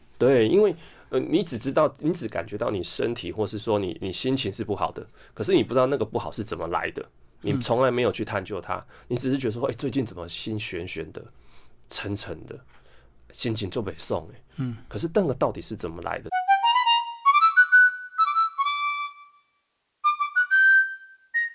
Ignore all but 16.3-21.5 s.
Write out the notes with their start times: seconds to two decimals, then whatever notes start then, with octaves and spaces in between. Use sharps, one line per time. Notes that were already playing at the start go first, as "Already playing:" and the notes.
16.31 F#5
16.47 G5
16.63 A#5
16.74 B5
16.85 A#5
17.25 C#6
17.33 D6
17.40 E6
17.56 F#6
17.72 F#6
18.18 E6
18.26 D6
18.34 E6
18.58 C#6
18.64 D6
20.04 D6
20.19 D6
20.36 F#6
20.51 G6
21.34 A#6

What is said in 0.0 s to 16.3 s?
对，因为呃，你只知道，你只感觉到你身体，或是说你你心情是不好的，可是你不知道那个不好是怎么来的，你从来没有去探究它，你只是觉得说，哎，最近怎么心悬悬的、沉沉的，心情就被送哎，嗯，可是那个到底是怎么来的？